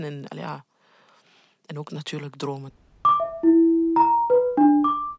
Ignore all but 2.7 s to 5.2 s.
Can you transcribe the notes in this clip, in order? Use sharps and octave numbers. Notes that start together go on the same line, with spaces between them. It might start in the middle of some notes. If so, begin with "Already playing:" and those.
D6
E5
E4
A#5
B4
D4
D6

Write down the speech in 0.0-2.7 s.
En, ja, en ook natuurlijk dromen.